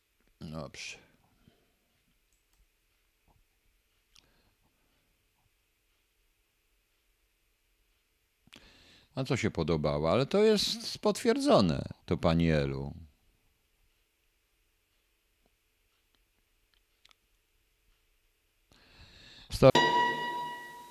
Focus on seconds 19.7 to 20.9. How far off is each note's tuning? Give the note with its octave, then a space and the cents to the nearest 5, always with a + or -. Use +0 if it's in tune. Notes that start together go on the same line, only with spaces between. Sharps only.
B5 -35